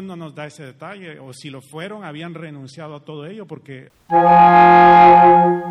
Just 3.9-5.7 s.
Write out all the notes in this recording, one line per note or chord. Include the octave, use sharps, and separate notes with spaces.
F3 G#5